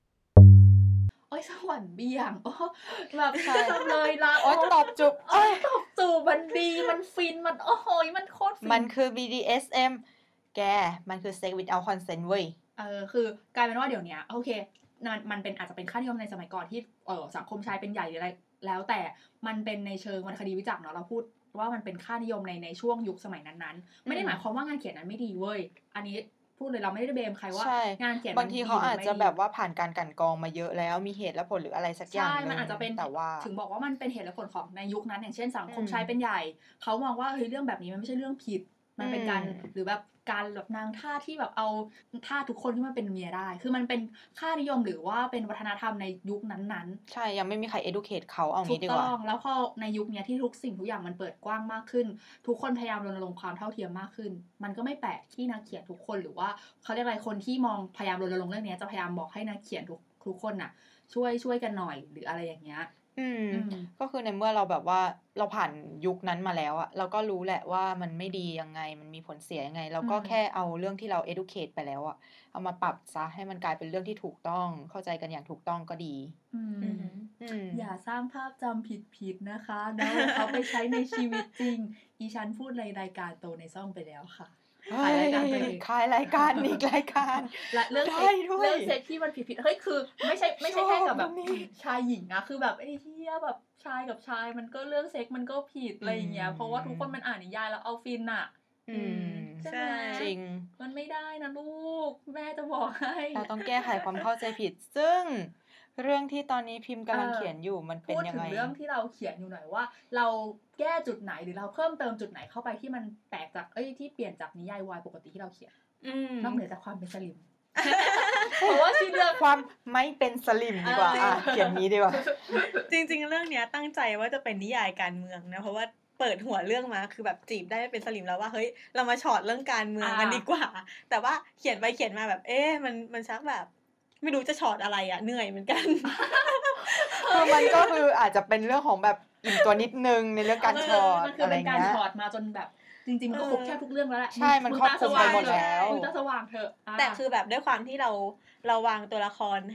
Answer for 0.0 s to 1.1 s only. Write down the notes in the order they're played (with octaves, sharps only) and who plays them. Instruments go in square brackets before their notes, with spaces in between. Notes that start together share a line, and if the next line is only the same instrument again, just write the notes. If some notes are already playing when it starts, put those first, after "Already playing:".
[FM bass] G2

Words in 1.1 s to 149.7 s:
โอ้ยสวรรค์เบี่ยงโอ้แบบใช่ เลยละโอ๊ยตบจุบโอ้ยตบจูบมันดีมันฟินมันโอ้โหมันโคตรฟินมันคือ BDSM แก มันคือ sex without consent เว้ย เออคือกลายเป็นว่าเดี๋ยวเนี้ยโอเคมันมันเป็นอาจจะเป็นค่านิยมในสมัยก่อนที่เออสังคมชายเป็นใหญ่หรืออะไรแล้วแต่มันเป็นในเชิงวรรณคดีวิจักษ์เนาะเราพูดว่ามันเป็นค่านิยมในในช่วงยุคสมัยนั้นๆ ไม่ได้หมายความว่างานเขียนนั้นไม่ดีเว้ยอันนี้พูดเลยเราไม่ได้เบมใครว่าใช่งานเขียนมันบางทีเขาอาจจะดีหรืไม่ดีแบบว่าผ่านการกลันกรองมาเยอะแล้วมีเหตุและผลหรืออะไรสักอย่างใช่หงมันอาจจะเป็นแต่ว่า ถึงบอกว่ามันเป็นเหตุและผลของในยุคนั้น อย่างเช่นสังคมอืมชายเป็นใหญ่เขามองว่าเฮ้ยเรื่องแบบนี้มันไม่ใช่เรื่องผิดมันเป็นการอืมหรือแบบการแบบนางท่าสที่แบบเอาท่าสทุกคนที่มาเป็นเมียได้ คือมันเป็น ค่านิยมหรือว่าเป็นวัฒนธรรมในยุคนั้นๆ ใช่ยังไม่มีใคร educate เขาเอาถูงี้กดีกต้ว่าองแล้วพอในยุคเนี้ยที่ทุกสิ่งทุกอย่างมันเปิดกว้างมากขึ้น ทุกคนพยายามรณรงค์ความเท่าเทียมมากขึ้นมันก็ไม่แปลกที่นักเขียนทุกคนหรือว่าเขาเรียกอะไรคนที่มองพยายามรณรงค์เรื่องเนี้ยจะพยายามบอกให้นักเขียนทุกทุกคนน่ะช่วยช่วยกันหน่อยหรืออะไรอย่างเงี้ยอืมอืม ก็คือในเมื่อเราแบบว่าเราผ่าน ยุคนั้นมาแล้วอะเราก็รู้แหละว่ามันไม่ดียังไง มันมีผลเสียยังไง เราก็อืมแค่เอาเรื่องที่เรา educate ไปแล้วอะ เอามาปรับซะให้มันกลายเป็นเรื่องที่ถูกต้อง เข้าใจกันอย่างถูกต้องก็ดีอืมอืมอืมอย่าสร้างภาพจำผิดๆนะคะแล้วเขาไปใช้ในชีวิตจริงอีฉันพูดในรายการโตในซ่องไปแล้วค่ะเฮ้ ขายรายการตัวเองขายรายการอีกรายการและเรื่องได้เซ็กด้วยเรื่องเซ็กที่มันผิดๆเฮ้ยคือ ไม่ใช่ไม่ใช่แค่กับแบบชอบตรงนี้ชายหญิงนะคือแบบไอ้เฮียแบบชายกับชายมันก็เรื่องเซ็กมันก็ผิดอะไรอย่างเงี้ยอืมเพราะว่าทุกคนมันอ่านนิยายแล้วเอาฟินอะอืมใช่ใช่ไหมจริงมันไม่ได้นะลูก แม่จะบอกให้ เราต้องแก้ไขความเข้าใจผิด ซึ่งเรื่องที่ตอนนี้พิมพ์กำลังเออเขียนอยู่มันเป็นพูดยังถึงไงเรื่องที่เราเขียนอยู่หน่อยว่าเราแก้จุดไหนหรือเราเพิ่มเติมจุดไหนเข้าไปที่มันแตกจากเอ้ยที่เปลี่ยนจากนิยายวายปกติที่เราเขียนอืมนอกเหนือจากความเป็นสลิมเพราะว่าชื่อเรื่องความไม่เป็นสลิมดีกว่าเอออะเขียนนี้ดีกว่าจริง ๆ เรื่องเนี้ยตั้งใจว่าจะเป็นนิยายการเมืองนะเพราะว่าเปิดหัวเรื่องมาคือแบบจีบได้เป็นสลิมแล้วว่าเฮ้ยเรามาฉอดเรื่องการเมืองกันดีกว่าแต่ว่าเขียนไปเขียนมาแบบเอ๊ะมันมันชักแบบไม่รู้จะฉอดอะไรอะเหนื่อยเหมือนกันคือมันก็คืออาจจะเป็นเรื่องของแบบอิ่มตัวนิดนึงในเรื่องการช็อตมันคืออะไรเป็นการเงี้ยช็อตมาจนแบบจริงๆมันก็ครบเออแทบทุกเรื่องแล้วแหละใช่ มันครอบคลุมไปหมดแล้วมึงตาสว่างเถอะอะแต่คือแบบด้วยความที่เราเราวางตัวละคร